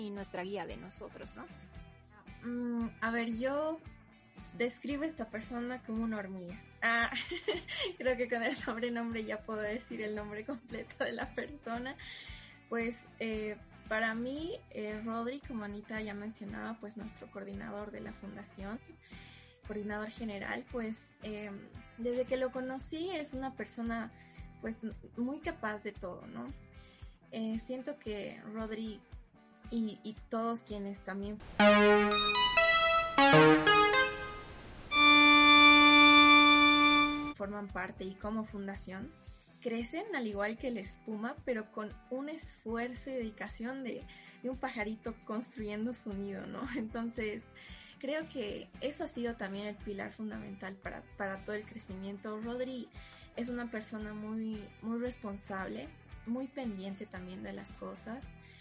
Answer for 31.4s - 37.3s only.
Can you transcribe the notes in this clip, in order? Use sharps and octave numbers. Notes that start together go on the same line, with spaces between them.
G#3
D#6
B5
E5
C#4
D#3
G#4
C5
D4 D6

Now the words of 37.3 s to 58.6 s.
forman parte y como fundación crecen al igual que la espuma, pero con un esfuerzo y dedicación de, de un pajarito construyendo su nido, ¿no? Entonces, creo que eso ha sido también el pilar fundamental para, para todo el crecimiento. Rodri es una persona muy, muy responsable, muy pendiente también de las cosas.